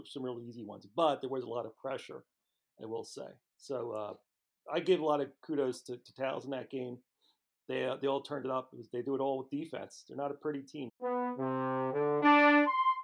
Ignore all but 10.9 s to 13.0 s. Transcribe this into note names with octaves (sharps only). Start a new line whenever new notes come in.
B3
C3
D3
D4
C6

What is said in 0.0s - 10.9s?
some real easy ones. But there was a lot of pressure, I will say. So uh, I give a lot of kudos to, to Towson that game. They uh, they all turned it up. It was, they do it all with defense. They're not a pretty team.